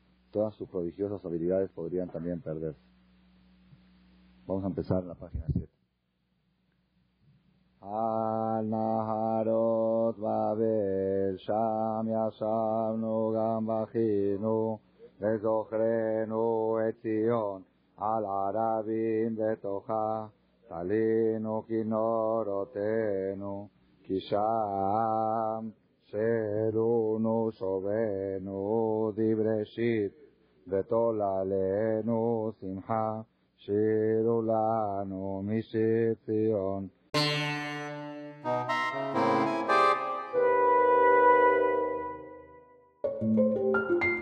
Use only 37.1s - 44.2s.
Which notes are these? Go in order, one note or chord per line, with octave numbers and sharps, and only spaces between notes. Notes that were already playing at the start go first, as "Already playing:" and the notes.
D3
B2 D#4
E5 A#5 C6
C#3
A2 C#3 A#3 C4 E4
E4 G#5
G4 G#4 C5 D5
D#2 C3 B4
C#5
A2
C5
G4
F6
F4
C7